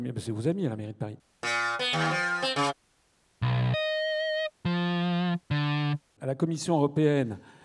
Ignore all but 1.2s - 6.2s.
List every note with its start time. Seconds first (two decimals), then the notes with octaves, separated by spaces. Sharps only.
1.43 A#2
1.79 B3
1.93 D#2
2.11 F3
2.42 C4
2.56 C#3
3.42 B1
3.74 D#5
4.65 F3
5.51 D3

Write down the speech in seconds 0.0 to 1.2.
c'est vos amis à la mairie de Paris.